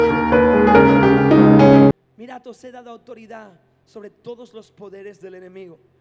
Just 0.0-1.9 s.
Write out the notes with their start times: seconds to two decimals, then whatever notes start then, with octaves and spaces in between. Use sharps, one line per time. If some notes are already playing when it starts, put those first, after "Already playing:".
Already playing: D#2 A#4
0.10 D#2
0.32 D#2 B4
0.53 G#3
0.67 G#4
0.74 C#3 A#4
0.95 C#3
1.03 G4
1.17 C#3
1.31 D#4
1.38 C#2
1.59 C#4 G#4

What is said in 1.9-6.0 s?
Mirad, os he dado autoridad sobre todos los poderes del enemigo.